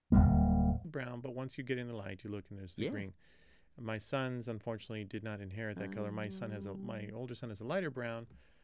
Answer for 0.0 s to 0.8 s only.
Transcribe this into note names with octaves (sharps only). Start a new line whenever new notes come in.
D1 G#1 G3 A#3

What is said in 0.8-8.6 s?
brown, but once you get in the light, you look and there's the Yeah. green. My sons, unfortunately, did not inherit that color. My son has a my older son has a lighter brown,